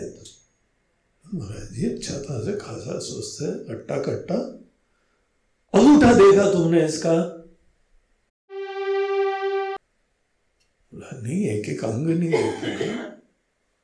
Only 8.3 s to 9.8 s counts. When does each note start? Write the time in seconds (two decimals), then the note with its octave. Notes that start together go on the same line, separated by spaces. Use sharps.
8.48 G4